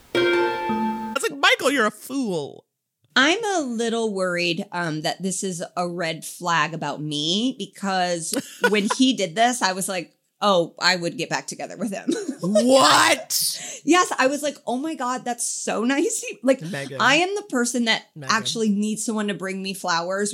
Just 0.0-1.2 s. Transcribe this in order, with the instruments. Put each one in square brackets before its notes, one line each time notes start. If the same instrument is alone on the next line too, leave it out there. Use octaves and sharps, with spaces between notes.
[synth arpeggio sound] F4 [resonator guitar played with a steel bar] A#4 C5
[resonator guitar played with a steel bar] A5
[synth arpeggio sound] A3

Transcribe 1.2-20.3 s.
was like, Michael, you're a fool. I'm a little worried um, that this is a red flag about me because when he did this, I was like, oh, I would get back together with him. What? yes, I was like, oh my God, that's so nice. Like, Megan. I am the person that Megan. actually needs someone to bring me flowers